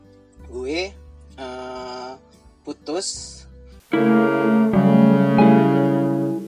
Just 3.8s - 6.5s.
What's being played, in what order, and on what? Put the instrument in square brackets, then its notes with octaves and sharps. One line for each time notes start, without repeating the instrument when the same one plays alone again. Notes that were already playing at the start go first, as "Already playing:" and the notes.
[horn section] C#3 A#3 [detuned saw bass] A3 [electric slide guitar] E4
[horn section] C#3 [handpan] F#3 [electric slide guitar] G3
[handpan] G3 G#4 A4 [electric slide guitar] E4 G#5